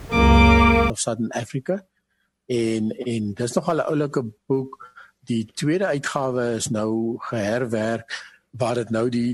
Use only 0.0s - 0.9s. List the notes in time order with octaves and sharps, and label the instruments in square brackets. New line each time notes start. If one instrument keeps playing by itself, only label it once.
[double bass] F#1 C#2 [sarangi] A#3 [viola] D6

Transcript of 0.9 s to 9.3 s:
of Southern Africa en en dis nog al 'n oulike boek die tweede uitgawe is nou geherwerk waar dit nou die